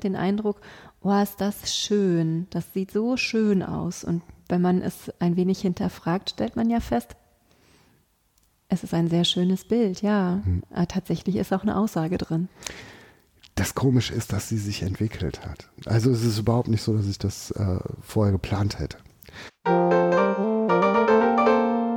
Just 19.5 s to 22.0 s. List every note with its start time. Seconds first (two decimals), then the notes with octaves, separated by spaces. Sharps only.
19.66 F3 G4 A#4
19.91 A4 C5
20.12 C5
20.17 G3 A#4 D5
20.36 G3
20.44 A3
20.68 F3 A#4 D5
20.81 G3 A#4 D5
20.94 A3 A#4 D5
21.08 A3 A4 C5
21.21 A#3 G4 A#4
21.38 D5
21.46 A4 C5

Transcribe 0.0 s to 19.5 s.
den Eindruck, oh, ist das schön, das sieht so schön aus. Und wenn man es ein wenig hinterfragt, stellt man ja fest, es ist ein sehr schönes Bild, ja. Aber tatsächlich ist auch eine Aussage drin. Das Komische ist, dass sie sich entwickelt hat. Also es ist überhaupt nicht so, dass ich das äh, vorher geplant hätte